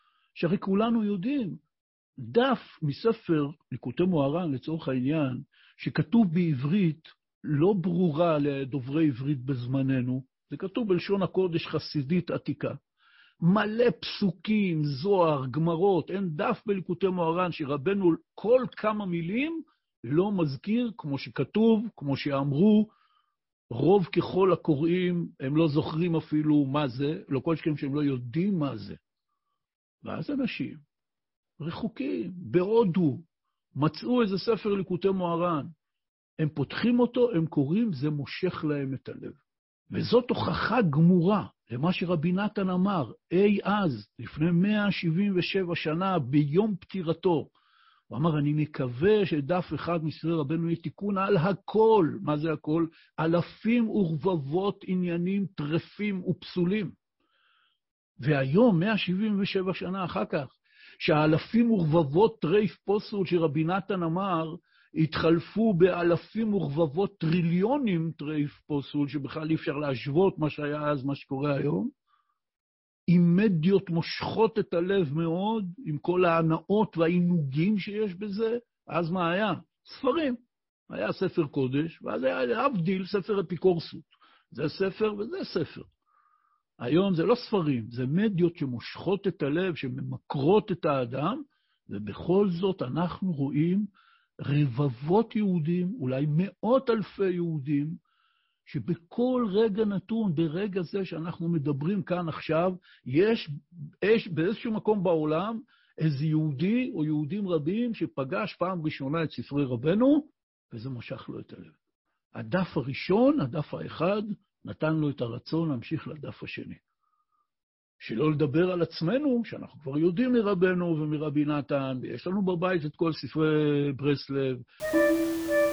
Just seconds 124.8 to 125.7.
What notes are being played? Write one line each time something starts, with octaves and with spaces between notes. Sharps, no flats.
D#5
E4 D5
D5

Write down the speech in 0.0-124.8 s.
שהרי כולנו יודעים. דף מספר ליקוטי מוהר"ן, לצורך העניין, שכתוב בעברית לא ברורה לדוברי עברית בזמננו, זה כתוב בלשון הקודש חסידית עתיקה. מלא פסוקים, זוהר, גמרות, אין דף בליקוטי מוהר"ן שרבנו כל כמה מילים לא מזכיר, כמו שכתוב, כמו שאמרו, רוב ככל הקוראים, הם לא זוכרים אפילו מה זה, לא כל שכם שהם לא יודעים מה זה. ואז אנשים רחוקים, בהודו, מצאו איזה ספר ליקוטי מוהר"ן, הם פותחים אותו, הם קוראים, זה מושך להם את הלב. וזאת הוכחה גמורה למה שרבי נתן אמר אי אז, לפני 177 שנה, ביום פטירתו. הוא אמר, אני מקווה שדף אחד מספרי רבנו יהיה תיקון על הכל. מה זה הכל? אלפים ורבבות עניינים טרפים ופסולים. והיום, 177 שנה אחר כך, שהאלפים ורבבות טרייף פסול שרבי נתן אמר, התחלפו באלפים ורבבות טריליונים טרייף פסול, שבכלל אי אפשר להשוות מה שהיה אז, מה שקורה היום, עם מדיות מושכות את הלב מאוד, עם כל ההנאות והעינוגים שיש בזה, אז מה היה? ספרים. היה ספר קודש, ואז היה להבדיל ספר אפיקורסות. זה ספר וזה ספר. היום זה לא ספרים, זה מדיות שמושכות את הלב, שממכרות את האדם, ובכל זאת אנחנו רואים רבבות יהודים, אולי מאות אלפי יהודים, שבכל רגע נתון, ברגע זה שאנחנו מדברים כאן עכשיו, יש, יש באיזשהו מקום בעולם איזה יהודי או יהודים רבים שפגש פעם ראשונה את ספרי רבנו, וזה משך לו את הלב. הדף הראשון, הדף האחד, נתן לו את הרצון להמשיך לדף השני. שלא לדבר על עצמנו, שאנחנו כבר יודעים מרבנו ומרבי נתן, ויש לנו בבית את כל ספרי ברסלב,